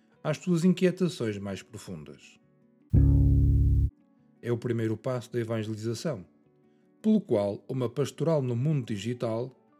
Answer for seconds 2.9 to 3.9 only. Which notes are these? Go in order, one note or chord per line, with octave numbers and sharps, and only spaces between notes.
G#1 C#2 D#3 C#4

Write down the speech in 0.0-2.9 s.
às suas inquietações mais profundas.